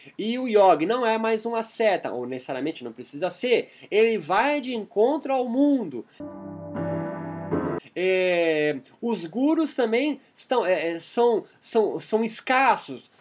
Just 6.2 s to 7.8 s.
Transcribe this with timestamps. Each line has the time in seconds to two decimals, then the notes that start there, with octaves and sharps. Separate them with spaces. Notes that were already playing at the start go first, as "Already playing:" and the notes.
Already playing: G2 E3 G3 D4
6.75 G2 E3 G3 D4
7.51 F2 D3 A3 C4 E4